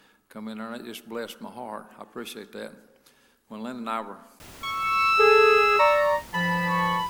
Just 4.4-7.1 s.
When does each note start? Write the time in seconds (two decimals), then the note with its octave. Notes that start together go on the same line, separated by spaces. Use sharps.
4.63 C#6 E6
5.19 G#4 A4
5.79 D5 A#5 C#6
6.34 G2 F3 A5 B5
6.69 C#6